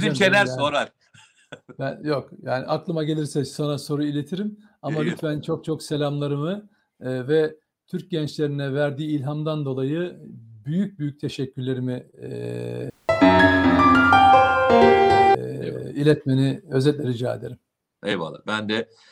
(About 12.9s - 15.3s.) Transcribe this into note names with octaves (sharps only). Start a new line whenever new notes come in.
E5
F#2
G#6
F2
D6
F6
G5
C5
A#3
G4
G4